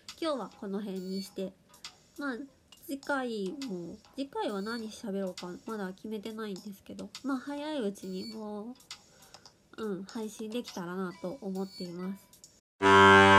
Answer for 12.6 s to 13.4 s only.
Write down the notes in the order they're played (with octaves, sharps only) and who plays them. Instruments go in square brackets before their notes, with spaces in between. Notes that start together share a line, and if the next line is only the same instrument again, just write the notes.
[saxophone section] G2